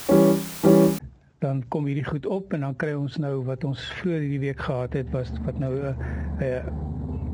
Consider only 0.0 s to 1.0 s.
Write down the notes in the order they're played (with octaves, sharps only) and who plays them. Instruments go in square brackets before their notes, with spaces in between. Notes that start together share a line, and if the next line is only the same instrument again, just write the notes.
[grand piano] E3 G3 C#4
E3 G3 C#4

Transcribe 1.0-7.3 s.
dan kom hierdie goed op en dan kry ons nou wat ons vroeër hierdie week gehad het was wat nou 'n uh,